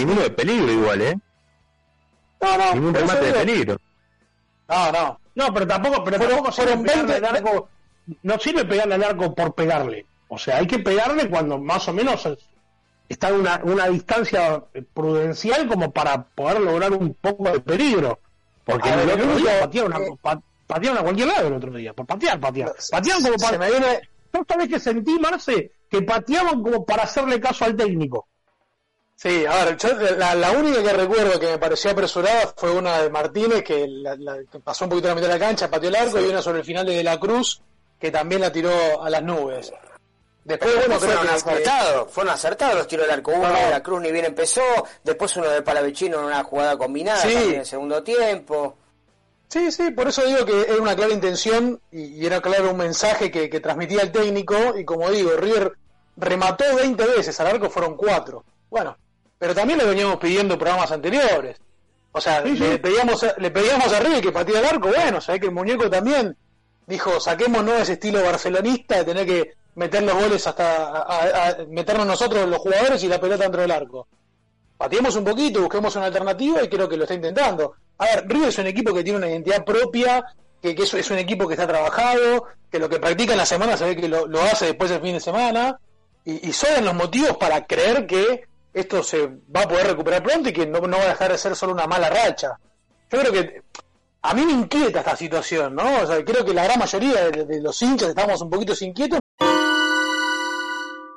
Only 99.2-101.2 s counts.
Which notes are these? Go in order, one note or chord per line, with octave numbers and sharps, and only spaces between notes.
D4 D#4 F4 C5 B5 D6 F#6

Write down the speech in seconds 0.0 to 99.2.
ninguno de peligro igual, ¿eh? No, no. Ningún remate de peligro. No, no. No, pero tampoco, pero tampoco sirve pegarle al arco, no sirve pegarle al arco por pegarle. O sea, hay que pegarle cuando más o menos está en una, una distancia prudencial como para poder lograr un poco de peligro. Porque el otro día patearon, a, patearon a cualquier lado el otro día, por patear, patear. Patearon como para... Me viene... vez que sentí, Marce, que pateaban como para hacerle caso al técnico. Sí, a ver, la, única que recuerdo que me pareció apresurada fue una de Martínez, que, pasó un poquito a la mitad de la cancha, pateó el arco, y una sobre el final de, de la Cruz, que también la tiró a las nubes. Después, bueno, fueron que- acertados, fueron acertados los tiros del arco. Uno No, no. de la Cruz ni bien empezó, después uno de Palavecino en una jugada combinada Sí. en el segundo tiempo. Sí, sí, por eso digo que era una clara intención y, y era claro un mensaje que, que transmitía el técnico y como digo, River remató 20 veces, al arco fueron 4. Bueno, pero también le veníamos pidiendo programas anteriores. O sea, Sí, sí. le, pedíamos le pedíamos a River que patee el arco, bueno, sabés que el muñeco también dijo, saquémonos ese estilo barcelonista de tener que meter los goles hasta a- meternos nosotros los jugadores y la pelota dentro del arco. Pateemos un poquito, busquemos una alternativa y creo que lo está intentando. A ver, River es un equipo que tiene una identidad propia, que, que es, un equipo que está trabajado, que lo que practica en la semana se ve que lo, lo hace después del fin de semana, y, y son los motivos para creer que esto se va a poder recuperar pronto y que no, no va a dejar de ser solo una mala racha. Yo creo que a mí me inquieta esta situación, ¿no? O sea, creo que la gran mayoría de, de los hinchas estamos un poquito inquietos,